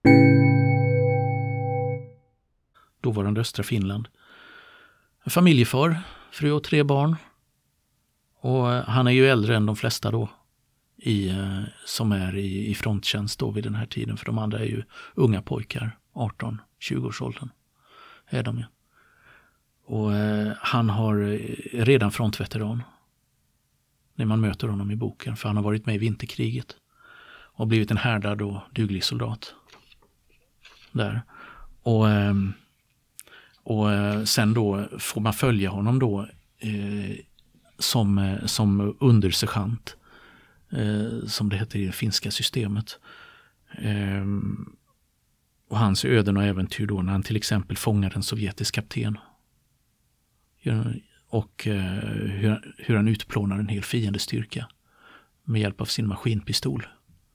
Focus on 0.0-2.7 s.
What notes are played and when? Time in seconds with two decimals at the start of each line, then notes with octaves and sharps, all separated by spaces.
0.05 A2 C#3 B4 G5 C#7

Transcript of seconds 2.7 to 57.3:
dåvarande östra Finland. En Familjefar, fru och tre barn. Och han är ju äldre än de flesta då i, som är i, i fronttjänst då vid den här tiden. För de andra är ju unga pojkar, 18-20-årsåldern är de ju. Och eh, han har redan frontveteran. När man möter honom i boken, för han har varit med i vinterkriget. Och blivit en härdad och duglig soldat. Där. Och, ehm, och eh, sen då får man följa honom då eh, som, eh, som undersergeant eh, som det heter i det finska systemet. Eh, och hans öden och äventyr då när han till exempel fångar en sovjetisk kapten. Och eh, hur, hur han utplånar en hel fiendestyrka med hjälp av sin maskinpistol.